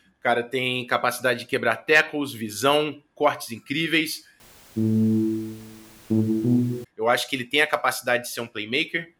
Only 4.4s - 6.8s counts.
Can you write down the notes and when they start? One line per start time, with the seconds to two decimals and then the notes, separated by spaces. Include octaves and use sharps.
4.77 A2
6.10 A2
6.44 B2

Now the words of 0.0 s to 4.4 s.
O cara tem capacidade de quebrar tackles, visão, cortes incríveis.